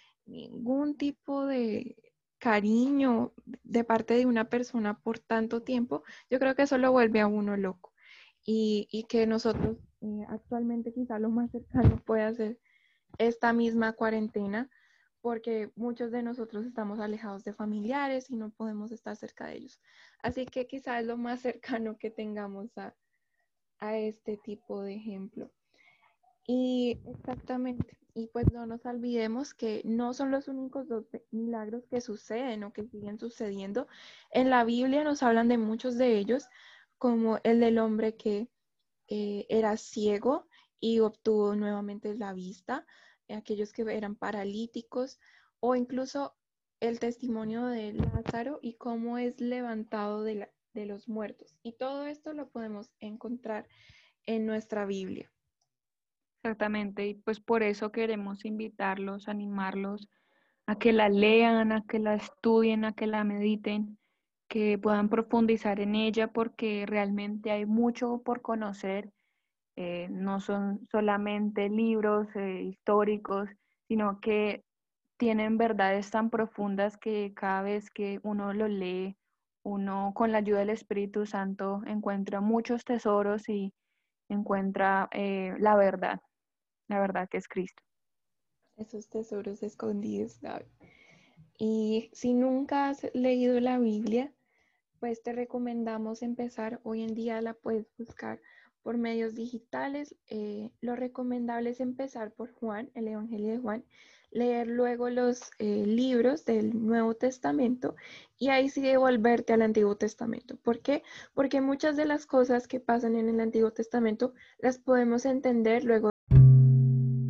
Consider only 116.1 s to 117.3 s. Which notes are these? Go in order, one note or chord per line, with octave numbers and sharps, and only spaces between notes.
C3 A#3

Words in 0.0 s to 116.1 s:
ningún tipo de cariño de parte de una persona por tanto tiempo. Yo creo que eso lo vuelve a uno loco. Y, y que nosotros eh, actualmente quizá lo más cercano puede ser esta misma cuarentena, porque muchos de nosotros estamos alejados de familiares y no podemos estar cerca de ellos. Así que quizá es lo más cercano que tengamos a, a este tipo de ejemplo. Y exactamente, y pues no nos olvidemos que no son los únicos dos milagros que suceden o que siguen sucediendo. En la Biblia nos hablan de muchos de ellos, como el del hombre que eh, era ciego y obtuvo nuevamente la vista, aquellos que eran paralíticos o incluso el testimonio de Lázaro y cómo es levantado de, de los muertos. Y todo esto lo podemos encontrar en nuestra Biblia. Exactamente, y pues por eso queremos invitarlos, animarlos a que la lean, a que la estudien, a que la mediten, que puedan profundizar en ella porque realmente hay mucho por conocer. Eh, no son solamente libros eh, históricos, sino que tienen verdades tan profundas que cada vez que uno lo lee, uno con la ayuda del Espíritu Santo encuentra muchos tesoros y encuentra eh, la verdad, la verdad que es Cristo. Esos tesoros escondidos, Y si nunca has leído la Biblia, pues te recomendamos empezar. Hoy en día la puedes buscar por medios digitales. Eh, lo recomendable es empezar por Juan, el Evangelio de Juan, leer luego los eh, libros del Nuevo Testamento y ahí sí volverte al Antiguo Testamento. ¿Por qué? Porque muchas de las cosas que pasan en el Antiguo Testamento las podemos entender luego